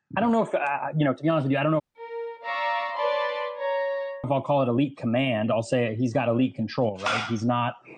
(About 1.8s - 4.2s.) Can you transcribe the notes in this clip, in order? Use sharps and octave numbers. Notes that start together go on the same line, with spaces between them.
A#4
D5 F5 A#5 C#6 E6
B4 C#5 D5 A5 B5 C6
C#5 A#5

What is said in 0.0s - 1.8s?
I don't know if, uh, you know, to be honest with you, I don't know